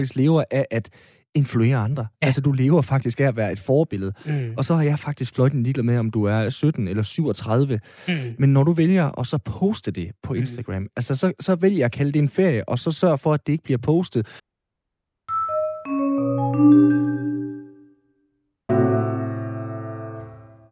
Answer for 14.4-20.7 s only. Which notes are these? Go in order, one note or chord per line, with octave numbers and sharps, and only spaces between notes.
E6
D#5
C#4
C#5
B2
G#5
D4
G4
G6
A2 C3 F#4